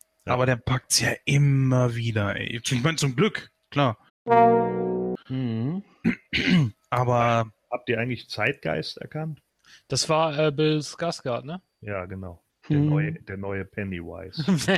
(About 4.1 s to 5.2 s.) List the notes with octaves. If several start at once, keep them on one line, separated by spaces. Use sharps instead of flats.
B1 B2 A#3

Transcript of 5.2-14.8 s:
Mhm. Aber Habt ihr eigentlich Zeitgeist erkannt? Das war äh, Bill Skarsgård, ne? Ja, genau. Der, Hm. neue, der neue Pennywise.